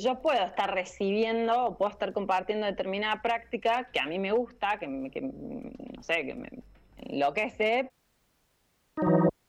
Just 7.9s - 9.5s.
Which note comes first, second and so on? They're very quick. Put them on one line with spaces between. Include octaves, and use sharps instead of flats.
D#4 F#3 E3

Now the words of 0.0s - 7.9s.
yo puedo estar recibiendo o puedo estar compartiendo determinada práctica que a mí me gusta, que, no sé, que me enloquece,